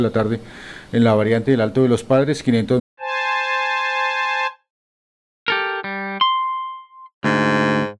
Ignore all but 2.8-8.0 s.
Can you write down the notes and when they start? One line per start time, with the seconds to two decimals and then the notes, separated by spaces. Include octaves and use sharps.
3.00 C5 G#5 A5
5.48 G4 A4 A#4
5.84 G3
6.21 C6
7.24 D2 G#2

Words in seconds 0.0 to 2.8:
la tarde en la variante del Alto de los Padres, 500